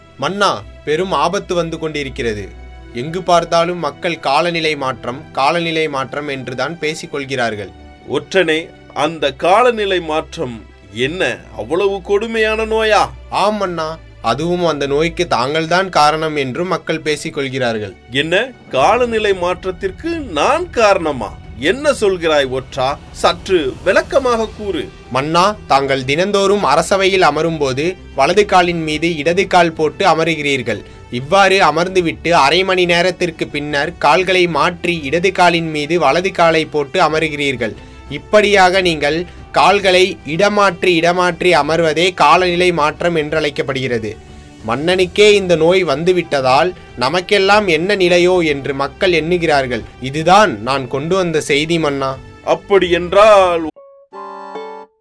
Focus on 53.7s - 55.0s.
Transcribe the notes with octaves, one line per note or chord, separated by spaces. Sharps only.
C#5
G3 C#4 G4 A5 C6
A4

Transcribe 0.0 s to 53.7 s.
மன்னா பெரும் ஆபத்து வந்து கொண்டிருக்கிறது. எங்கு பார்த்தாலும் மக்கள் காலநிலை மாற்றம் காலநிலை மாற்றம் என்றுதான் பேசிக் கொள்கிறார்கள் ஒற்றனே அந்த காலநிலை மாற்றம் என்ன அவ்வளவு கொடுமையான நோயா? ஆம் மன்னா அதுவும் அந்த நோய்க்கு தாங்கள்தான் காரணம் என்றும் மக்கள் பேசிக் கொள்கிறார்கள் என்ன காலநிலை மாற்றத்திற்கு நான் காரணமா? என்ன சொல்கிறாய் ஒற்றா? சற்று விளக்கமாக கூறு. மன்னா தாங்கள் தினந்தோறும் அரசவையில் அமரும்போது வலது காலின் மீது இடது கால் போட்டு அமருகிறீர்கள். இவ்வாறு அமர்ந்துவிட்டு அரை மணி நேரத்திற்கு பின்னர் கால்களை மாற்றி இடது காலின் மீது வலது காலை போட்டு அமருகிறீர்கள். இப்படியாக நீங்கள் கால்களை இடமாற்றி இடமாற்றி அமர்வதே காலநிலை மாற்றம் என்றழைக்கப்படுகிறது. மன்னனுக்கே இந்த நோய் வந்துவிட்டதால் நமக்கெல்லாம் என்ன நிலையோ என்று மக்கள் எண்ணுகிறார்கள். இதுதான் நான் கொண்டு வந்த செய்தி மன்னா. அப்படி என்றால்